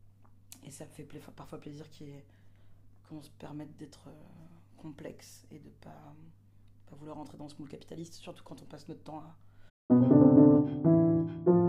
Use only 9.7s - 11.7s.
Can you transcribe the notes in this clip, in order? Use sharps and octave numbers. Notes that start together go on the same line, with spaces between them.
B2 B3
C3 C4
D3 D4
C3 C4
D3 D4
E3 E4
F3 F4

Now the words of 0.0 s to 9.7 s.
Et ça me fait parfois plaisir qu'on se permette d'être euh, complexe et de pas, pas vouloir entrer dans ce moule capitaliste, surtout quand on passe notre temps à,